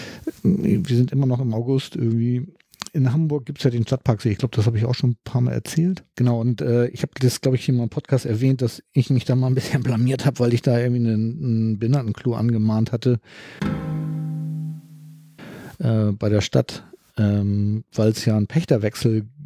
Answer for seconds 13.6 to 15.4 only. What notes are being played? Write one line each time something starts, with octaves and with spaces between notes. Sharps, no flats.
D#3 C4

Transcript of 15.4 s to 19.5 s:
äh, bei der Stadt, ähm, weil es ja einen Pächterwechsel